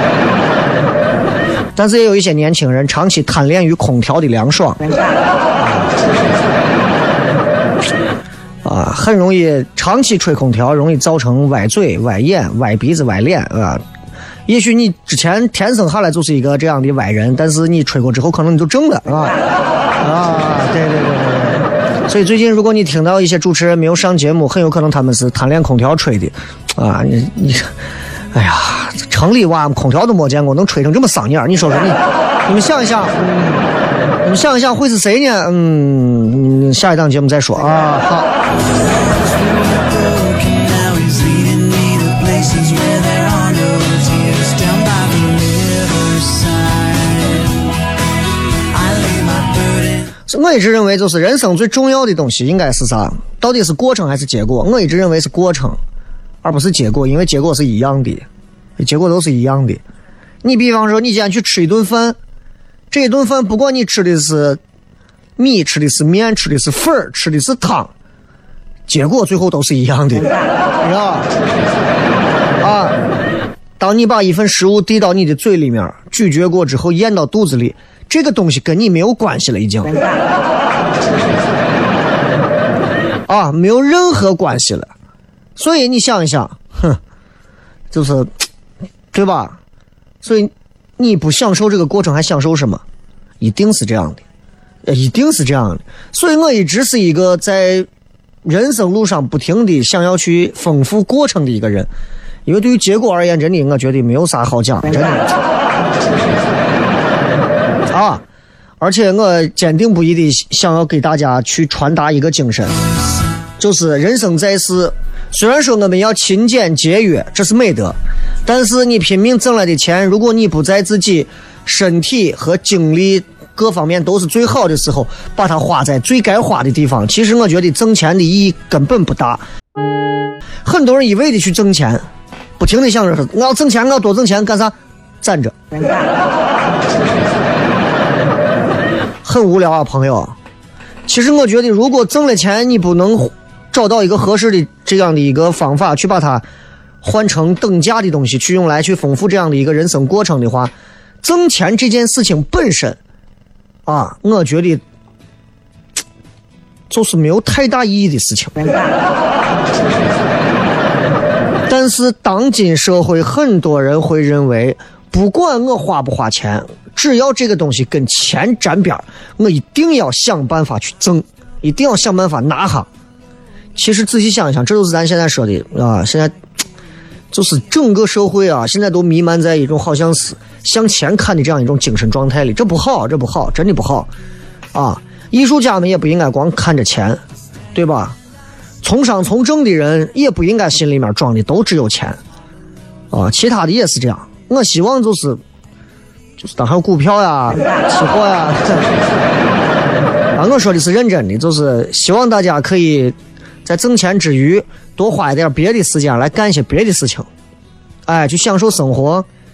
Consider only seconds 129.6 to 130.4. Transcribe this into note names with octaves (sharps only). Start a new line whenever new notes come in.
D3 G#4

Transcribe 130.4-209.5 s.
很多人一味的去挣钱，不停的想着我要挣钱，我要多挣钱，干啥？攒着。很无聊啊，朋友。其实我觉得，如果挣了钱，你不能找到一个合适的这样的一个方法去把它换成等价的东西，去用来去丰富这样的一个人生过程的话，挣钱这件事情本身啊，我觉得就是没有太大意义的事情。但是当今社会，很多人会认为，不管我花不花钱。只要这个东西跟钱沾边我一定要想办法去挣，一定要想办法拿下。其实仔细想一想，这就是咱现在说的啊，现在就是整个社会啊，现在都弥漫在一种好像是向前看的这样一种精神状态里，这不好，这不好，真的不好啊！艺术家们也不应该光看着钱，对吧？从商从政的人也不应该心里面装的都只有钱啊，其他的也是这样。我希望就是。就是当还有股票呀、期货呀，啊，我说的是认真的，就是希望大家可以在挣钱之余多花一点别的时间来干些别的事情，哎，去享受生活，